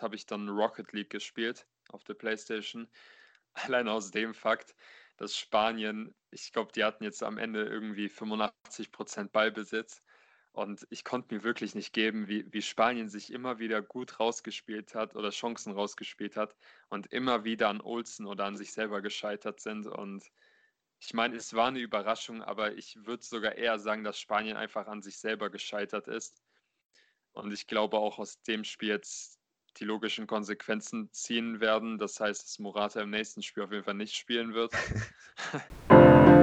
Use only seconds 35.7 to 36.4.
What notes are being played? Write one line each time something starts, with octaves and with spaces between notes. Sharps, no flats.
F1 F2 D3 F3
D3 F3